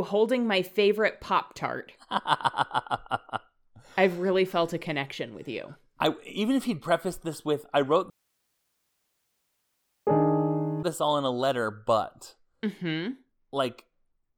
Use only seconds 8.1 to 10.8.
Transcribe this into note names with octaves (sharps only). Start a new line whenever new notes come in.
D#3 D4 G#4